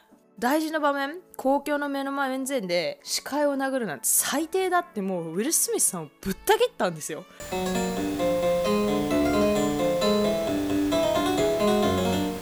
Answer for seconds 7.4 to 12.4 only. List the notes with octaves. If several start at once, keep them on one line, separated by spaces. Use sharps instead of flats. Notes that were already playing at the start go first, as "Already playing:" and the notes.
Already playing: D5
F#3
C#5
A#3 D5
G2
F3
F3
G#3 D#5
D3
D2 E5
F5
G#3
D#5
D3 D5
F3
G#3 A4
E3
G2
G2
E3 E4
D#4
G2 F4
F#4
E3 G#4
G#3
F#4
F#2 F4
C#4
A#3
D4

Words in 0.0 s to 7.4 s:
大事な場面公共の目の前前で視界を殴るなんて最低だってもうウィル・スミスさんをぶった切ったんですよ。